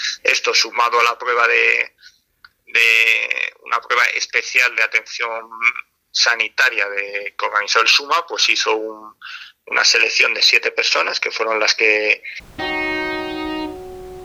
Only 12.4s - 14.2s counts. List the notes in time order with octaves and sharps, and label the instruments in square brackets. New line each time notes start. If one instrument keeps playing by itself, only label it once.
[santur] F#3 G5 [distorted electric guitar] D#4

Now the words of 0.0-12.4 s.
Esto sumado a la prueba de, de una prueba especial de atención sanitaria de, que organizó el SUMA, pues hizo un, una selección de siete personas que fueron las que